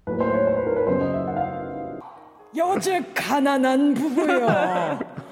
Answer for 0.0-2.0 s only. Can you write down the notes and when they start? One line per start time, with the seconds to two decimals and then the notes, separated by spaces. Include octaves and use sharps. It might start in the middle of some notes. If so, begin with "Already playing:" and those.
0.07 A2 F#3 A#3 B4
0.20 C5
0.33 C#5
0.47 C5
0.57 B4
0.67 A#4
0.76 B4
0.86 F#2 C#3 F#3 B3 C5
1.01 D#5
1.13 E5
1.27 F#5
1.36 F5